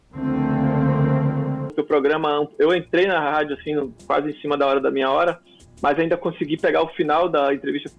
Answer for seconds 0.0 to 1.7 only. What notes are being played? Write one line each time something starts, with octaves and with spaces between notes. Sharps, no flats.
C#2 D3 F3 A3 A#3 C4